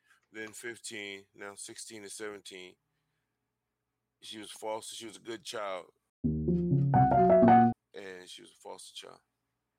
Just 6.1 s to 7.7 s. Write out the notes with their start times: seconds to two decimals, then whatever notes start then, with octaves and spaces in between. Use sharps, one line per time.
6.24 D#2
6.48 F3
6.71 C#3
6.94 C2 F#5
7.11 F5
7.17 F#3
7.30 E5
7.42 A#2
7.48 F#5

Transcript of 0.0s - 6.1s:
then 15, now 16 and 17. She was foster. She was a good child,